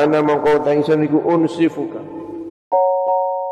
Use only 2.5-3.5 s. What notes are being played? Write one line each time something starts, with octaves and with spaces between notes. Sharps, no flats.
C#5 F#5 A#5
C#5 F#5 A#5